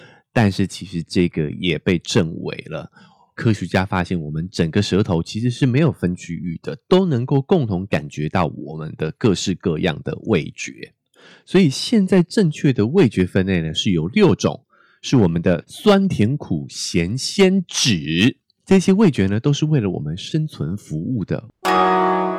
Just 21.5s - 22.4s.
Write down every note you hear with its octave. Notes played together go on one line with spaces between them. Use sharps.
D#3 E3 F#3 F#4 F#5 G#5 D#6